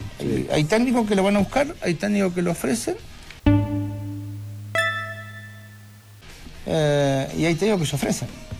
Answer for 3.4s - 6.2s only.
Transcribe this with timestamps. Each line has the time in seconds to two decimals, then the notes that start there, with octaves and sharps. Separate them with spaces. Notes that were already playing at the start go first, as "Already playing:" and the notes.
3.46 G#2 D4
4.75 E5 A6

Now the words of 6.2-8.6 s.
eh, y hay técnicos que se ofrecen.